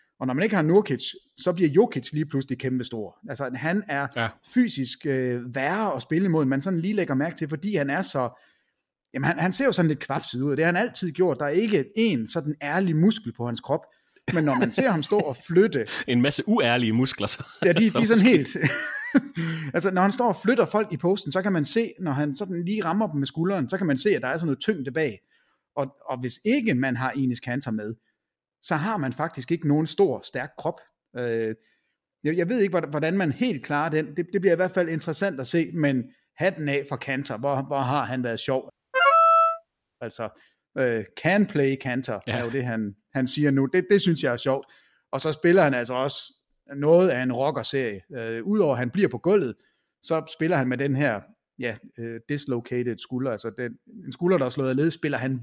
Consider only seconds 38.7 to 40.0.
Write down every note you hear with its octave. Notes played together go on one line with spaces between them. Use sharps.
C5
F5
C#5
E5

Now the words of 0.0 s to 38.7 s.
og når man ikke har Nurkic, så bliver Jokic lige pludselig kæmpe stor. Altså han er ja. fysisk øh, værre at spille imod, man sådan lige lægger mærke til, fordi han er så, jamen han, han ser jo sådan lidt kvapset ud, og det har han altid gjort. Der er ikke en sådan ærlig muskel på hans krop, men når man ser ham stå og flytte... en masse uærlige muskler. Så. ja, de, de er sådan helt... altså, når han står og flytter folk i posten, så kan man se, når han sådan lige rammer dem med skulderen, så kan man se, at der er sådan noget tyngde bag. Og, og hvis ikke man har Enes Kanter med, så har man faktisk ikke nogen stor, stærk krop. Øh, jeg, jeg ved ikke, hvordan man helt klarer den. Det, det bliver i hvert fald interessant at se, men hatten af for Kanter, hvor, hvor har han været sjov.